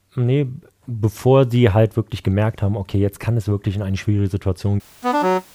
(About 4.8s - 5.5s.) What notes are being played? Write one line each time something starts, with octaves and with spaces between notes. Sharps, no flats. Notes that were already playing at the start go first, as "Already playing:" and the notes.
B3
D4
F#3